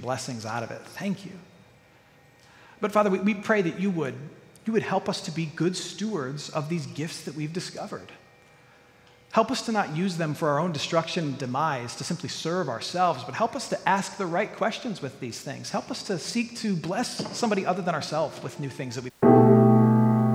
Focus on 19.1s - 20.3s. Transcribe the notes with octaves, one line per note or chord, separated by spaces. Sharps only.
B2 A3 E4 G4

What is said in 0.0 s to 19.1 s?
blessings out of it. Thank you. But Father, we, we pray that you would, you would help us to be good stewards of these gifts that we've discovered. Help us to not use them for our own destruction and demise, to simply serve ourselves, but help us to ask the right questions with these things. Help us to seek to bless somebody other than ourselves with new things that we